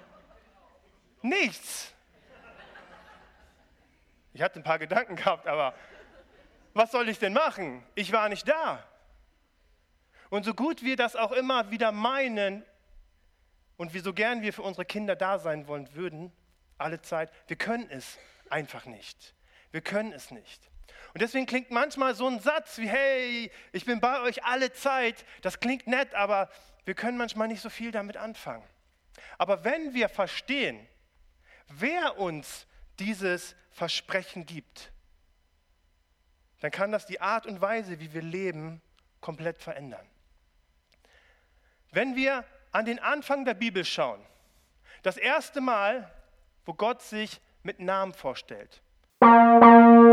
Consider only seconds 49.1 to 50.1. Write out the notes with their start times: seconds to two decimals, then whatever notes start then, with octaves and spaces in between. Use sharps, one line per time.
49.22 A#3
49.61 A#3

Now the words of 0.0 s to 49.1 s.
Nichts. Ich hatte ein paar Gedanken gehabt, aber was soll ich denn machen? Ich war nicht da. Und so gut wir das auch immer wieder meinen und wie so gern wir für unsere Kinder da sein wollen würden, alle Zeit, wir können es einfach nicht. Wir können es nicht. Und deswegen klingt manchmal so ein Satz wie, hey, ich bin bei euch alle Zeit, das klingt nett, aber wir können manchmal nicht so viel damit anfangen. Aber wenn wir verstehen, wer uns dieses Versprechen gibt, dann kann das die Art und Weise, wie wir leben, komplett verändern. Wenn wir an den Anfang der Bibel schauen, das erste Mal, wo Gott sich mit Namen vorstellt,